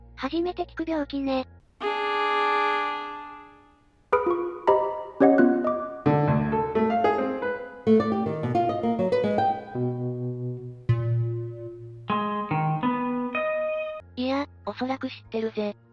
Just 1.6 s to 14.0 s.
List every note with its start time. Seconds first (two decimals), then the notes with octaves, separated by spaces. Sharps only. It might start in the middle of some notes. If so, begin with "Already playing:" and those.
1.80 D4 G#4
4.12 G#4 B4 B5 D#6 F6 D7
4.26 F4 C#6
4.67 G4 C5 D#5 A#5 B5
5.20 C#4 G4 C#5 D#5 F#5
5.38 B3 F4 F#6
5.64 D#5 D6
6.06 D3
6.28 D2
6.52 A4
6.75 A3
6.90 F5
7.04 G#4
7.18 C4
7.42 B4
7.87 A3
8.00 D5
8.12 G4
8.26 D#3
8.43 B2
8.55 F4
8.69 D#5
8.83 A#3
8.99 F#3
9.12 B4
9.24 G#3
9.38 G5
9.75 B2
10.89 A#2
12.10 G#3
12.51 D#3
12.83 B3
13.35 D#5